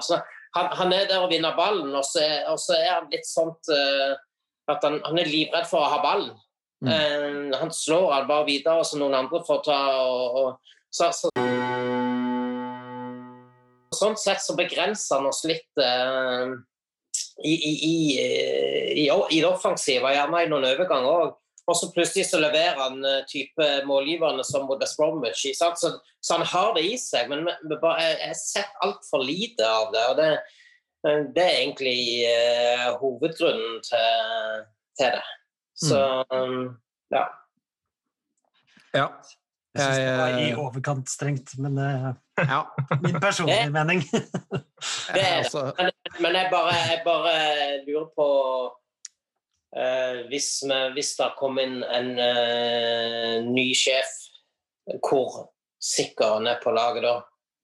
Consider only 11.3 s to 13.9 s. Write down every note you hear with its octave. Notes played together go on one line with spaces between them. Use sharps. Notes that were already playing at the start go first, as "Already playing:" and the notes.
B2 F#4